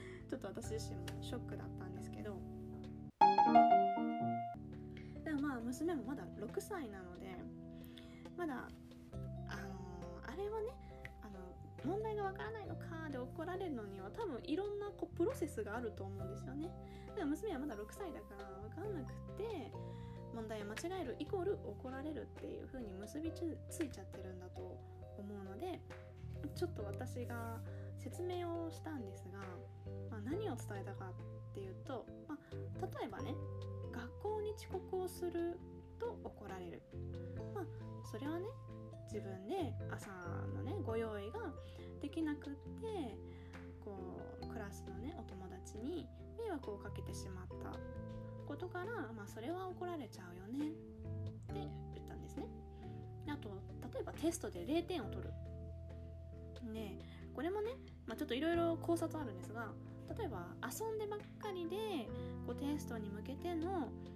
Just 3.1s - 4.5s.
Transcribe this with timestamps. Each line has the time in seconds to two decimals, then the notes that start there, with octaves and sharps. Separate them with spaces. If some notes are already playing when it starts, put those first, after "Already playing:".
3.21 G3 G#5
3.38 G#5
3.46 A#3 D#4
3.55 F5
3.71 G3 F5
3.96 A#3 D#4
4.20 A#2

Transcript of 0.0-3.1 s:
ちょっと私自身もショックだったんですけど。